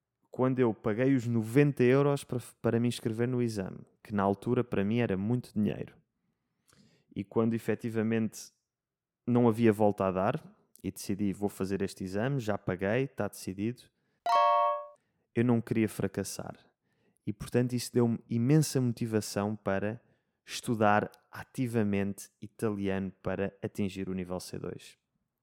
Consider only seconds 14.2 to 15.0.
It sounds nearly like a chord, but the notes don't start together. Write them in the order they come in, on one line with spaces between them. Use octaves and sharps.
F5 A#5 C#6 D5